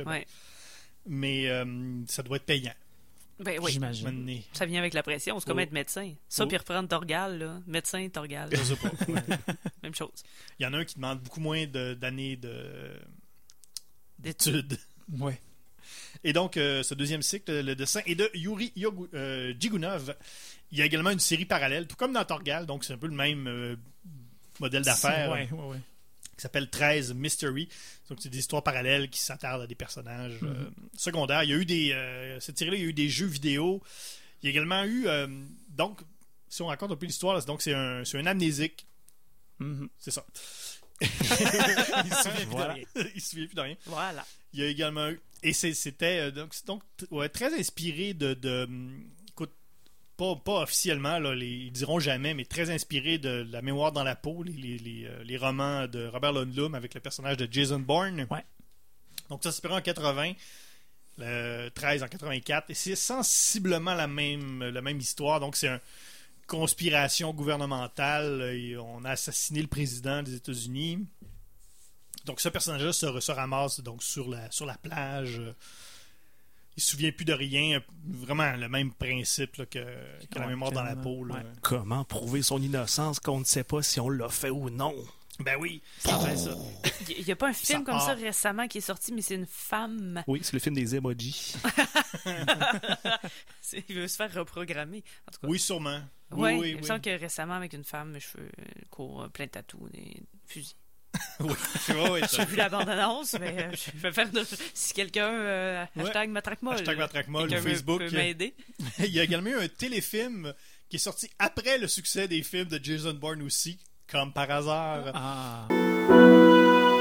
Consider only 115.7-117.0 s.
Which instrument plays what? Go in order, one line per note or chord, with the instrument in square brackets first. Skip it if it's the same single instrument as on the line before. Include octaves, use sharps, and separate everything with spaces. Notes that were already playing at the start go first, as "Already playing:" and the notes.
Already playing: [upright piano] F#3 B3 E4 [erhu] A4
[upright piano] F#3 B3 E4 [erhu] B4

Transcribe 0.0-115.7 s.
Ouais. mais euh, ça doit être payant. Ben oui. J'imagine. Ça vient avec la pression. C'est comme Oh. être médecin. Ça, Oh. puis reprendre Torgal, là. Médecin, Torgal. Je sais pas. Ouais. Même chose. Il y en a un qui demande beaucoup moins de- d'années de D'études. Ouais. Et donc, euh, ce deuxième cycle, le dessin est de Yuri Yogu- euh, Jigunov. Il y a également une série parallèle, tout comme dans Torgal, donc c'est un peu le même euh, modèle d'affaires. Ouais, ouais, ouais. Qui s'appelle 13 Mystery. Donc, c'est des histoires parallèles qui s'attardent à des personnages euh, secondaires. Il y a eu des... euh, cette série-là, il y a eu des jeux vidéo. Il y a également eu... euh, donc, si on raconte un peu l'histoire, donc c'est un, un amnésique. Mhm. C'est ça. il se souvient plus Voilà. de rien. il se souvient plus de rien. Voilà. Il y a également eu... Et c'était donc, donc ouais, très inspiré de... pas, pas officiellement, là, les, ils diront jamais, mais très inspiré de La mémoire dans la peau, les, les, les, euh, les romans de Robert Lundlum avec le personnage de Jason Bourne. Ouais. Donc ça s'est en 80, le 13 en 84, et c'est sensiblement la même, la même histoire. Donc c'est une conspiration gouvernementale, et on a assassiné le président des États-Unis. Donc ce personnage-là se, se ramasse donc sur la, sur la plage. euh, Il se souvient plus de rien. Vraiment le même principe là, que, que la mémoire dans la peau. là. Ouais. Comment prouver son innocence qu'on ne sait pas si on l'a fait ou non? Ben oui. C'est vrai, ça. Il n'y a pas un film Ça comme ça récemment qui est sorti, mais c'est une femme. Oui, c'est le film des emojis. Il veut se faire reprogrammer. En tout cas. Oui, sûrement. Oui, oui, il me oui. semble que récemment, avec une femme, mes cheveux courts, euh, plein de tatous, des fusils. Oui. Ouais, J'ai vu la bande-annonce, mais euh, je vais faire de... Si quelqu'un... euh, Ouais. hashtag matraquemol. Hashtag Matraquemol ou Facebook. peut m'aider. Il y a également eu un téléfilm qui est sorti après le succès des films de Jason Bourne aussi, comme par hasard. Ah.